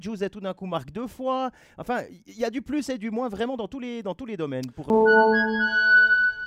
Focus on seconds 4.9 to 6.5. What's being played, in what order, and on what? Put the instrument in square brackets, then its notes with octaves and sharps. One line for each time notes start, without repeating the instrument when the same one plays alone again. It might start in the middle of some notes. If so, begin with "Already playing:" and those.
Already playing: [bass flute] A3
[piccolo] F#6
G#6
F#6